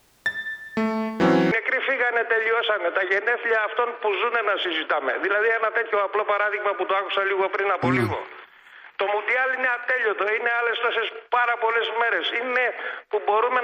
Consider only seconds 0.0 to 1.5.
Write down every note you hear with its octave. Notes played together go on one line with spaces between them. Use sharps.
A6
A3
E3 F#3 C4 C#4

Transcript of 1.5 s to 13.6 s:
νεκροί φύγανε, τελειώσανε. Τα γενέθλια αυτών που ζουν να συζητάμε. Δηλαδή ένα τέτοιο απλό παράδειγμα που το άκουσα λίγο πριν από Ναι. λίγο. Το Μουντιάλ είναι ατέλειωτο, είναι άλλες τόσες πάρα πολλές μέρες. Είναι που μπορούμε